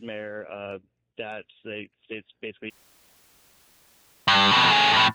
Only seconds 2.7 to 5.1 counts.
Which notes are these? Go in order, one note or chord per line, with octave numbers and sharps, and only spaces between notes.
G2
F2 B2
A3 G#4
F2 A2